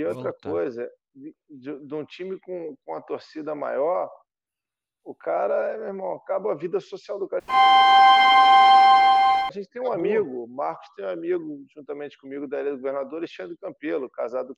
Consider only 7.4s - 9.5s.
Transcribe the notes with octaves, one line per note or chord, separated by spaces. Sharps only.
G5 C6